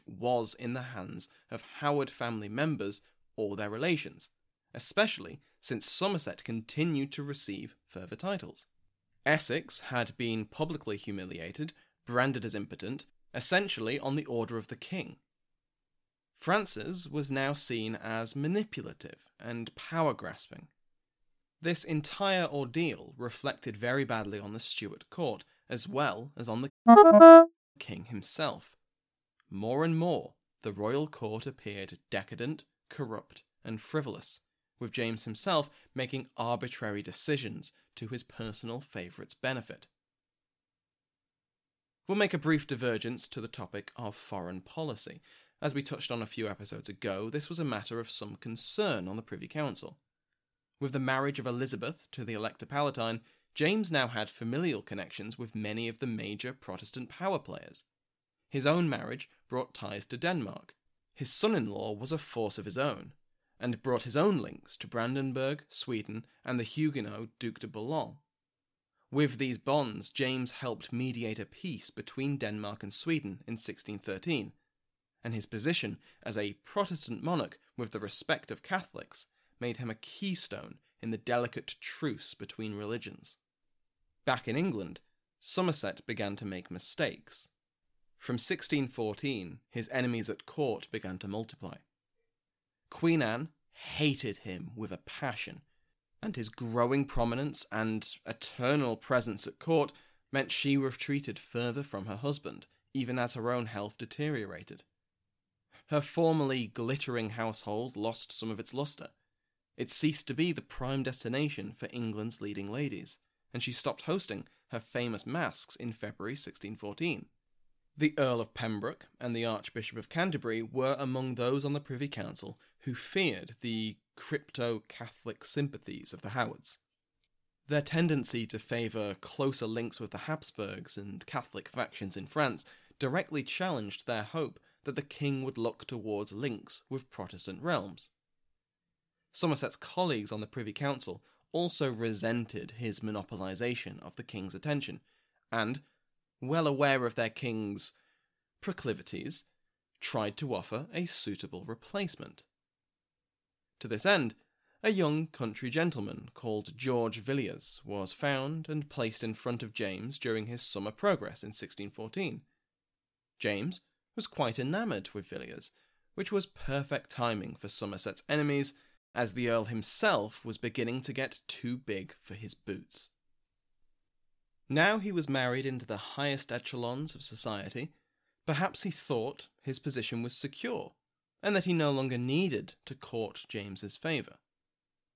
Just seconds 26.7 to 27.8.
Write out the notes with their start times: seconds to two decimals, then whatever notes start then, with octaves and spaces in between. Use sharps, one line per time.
26.88 A#3
26.96 G#4
27.04 E4
27.12 G#3
27.20 E4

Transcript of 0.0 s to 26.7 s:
was in the hands of Howard family members or their relations, especially since Somerset continued to receive further titles. Essex had been publicly humiliated, branded as impotent, essentially on the order of the king. Frances was now seen as manipulative and power grasping. This entire ordeal reflected very badly on the Stuart court, as well as on the